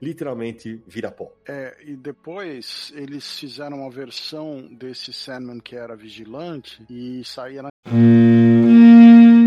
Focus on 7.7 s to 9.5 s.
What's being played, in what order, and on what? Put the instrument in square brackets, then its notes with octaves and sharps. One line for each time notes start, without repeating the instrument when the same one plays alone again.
[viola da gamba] A#2
A#3